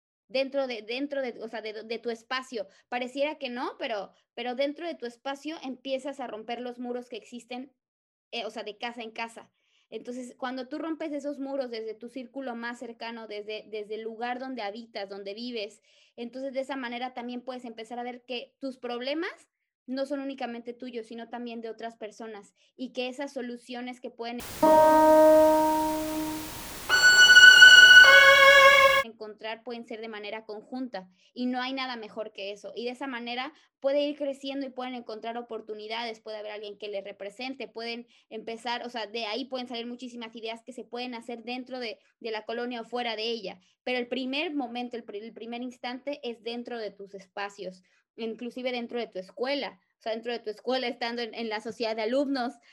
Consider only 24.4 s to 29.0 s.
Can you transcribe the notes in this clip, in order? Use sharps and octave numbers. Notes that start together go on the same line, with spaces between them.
D#4 C#6
F#6
C#5